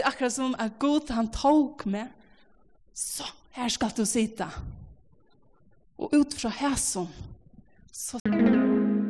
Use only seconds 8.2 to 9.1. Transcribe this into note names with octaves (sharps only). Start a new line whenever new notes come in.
G#3
E4
A#3
C4
G#3